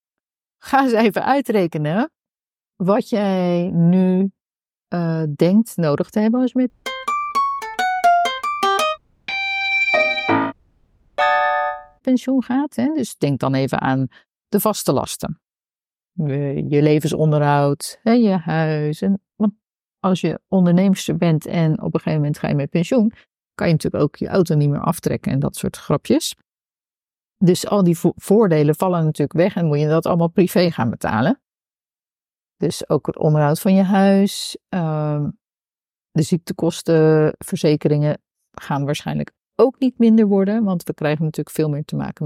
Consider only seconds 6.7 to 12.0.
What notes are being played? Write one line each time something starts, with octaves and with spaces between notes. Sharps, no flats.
C5
D6
C#6
A4
F#5
F5
C5
D6
G4
D#5
G5
D#5
A1 A2
D5 F#5 A5 D#6 G#6 A6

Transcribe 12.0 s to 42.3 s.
pensioen gaat. Hè? Dus denk dan even aan de vaste lasten. Je levensonderhoud, hè, je huis. En, want als je onderneemster bent en op een gegeven moment ga je met pensioen, kan je natuurlijk ook je auto niet meer aftrekken en dat soort grapjes. Dus al die voordelen vallen natuurlijk weg en moet je dat allemaal privé gaan betalen. Dus ook het onderhoud van je huis, uh, de ziektekosten, verzekeringen gaan waarschijnlijk ook niet minder worden, want we krijgen natuurlijk veel meer te maken